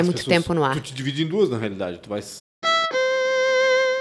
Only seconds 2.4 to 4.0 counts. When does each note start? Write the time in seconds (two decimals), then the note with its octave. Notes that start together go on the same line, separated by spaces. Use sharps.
2.64 E5
2.93 C5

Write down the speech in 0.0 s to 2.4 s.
As Muito pessoas- tempo no ar. Tu te divide em duas, na realidade. Tu vai